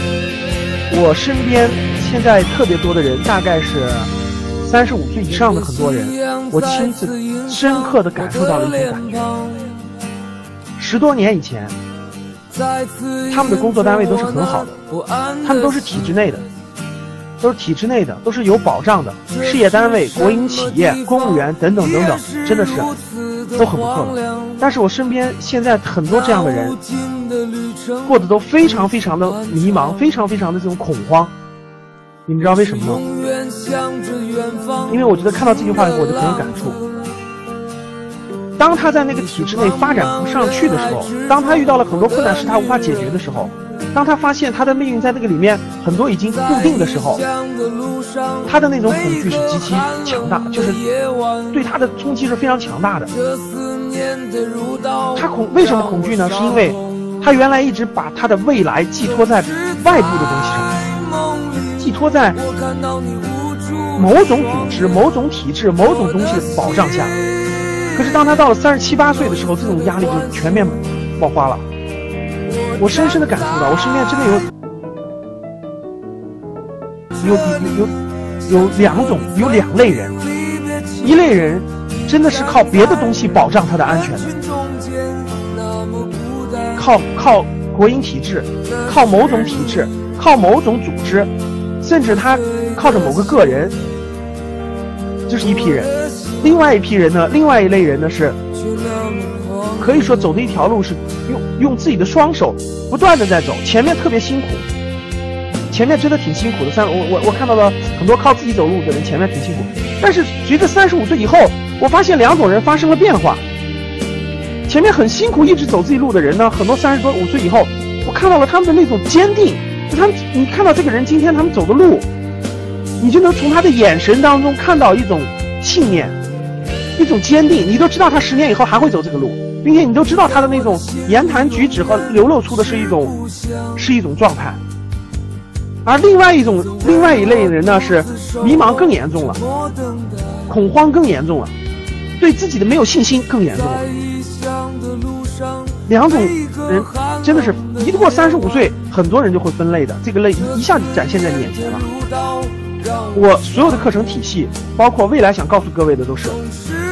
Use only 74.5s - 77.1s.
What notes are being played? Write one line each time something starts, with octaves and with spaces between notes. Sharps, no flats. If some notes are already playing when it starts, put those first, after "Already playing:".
Already playing: G#1
E3 A4
B1 B4
D5
B1
D5
A2 D5
E3 E5
B1 D5
B1 F#4
A2 F#4
B1
E1 G#4
A4
E1
C#5
E1 A4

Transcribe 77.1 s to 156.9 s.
有有有有两种，有两类人，一类人真的是靠别的东西保障他的安全的，靠靠国营体制，靠某种体制，靠某种组织，甚至他靠着某个个人，这是一批人。另外一批人呢，另外一类人呢是。可以说走的一条路是用用自己的双手不断的在走，前面特别辛苦，前面真的挺辛苦的。三我我我看到了很多靠自己走路的人，前面挺辛苦。但是随着三十五岁以后，我发现两种人发生了变化。前面很辛苦一直走自己路的人呢，很多三十多五岁以后，我看到了他们的那种坚定。就他们，你看到这个人今天他们走的路，你就能从他的眼神当中看到一种信念，一种坚定。你都知道他十年以后还会走这个路。并且你都知道他的那种言谈举止和流露出的是一种，是一种状态，而另外一种另外一类人呢是迷茫更严重了，恐慌更严重了，对自己的没有信心更严重了。两种人真的是一过三十五岁，很多人就会分类的，这个类一下就展现在你眼前了。我所有的课程体系，包括未来想告诉各位的都是。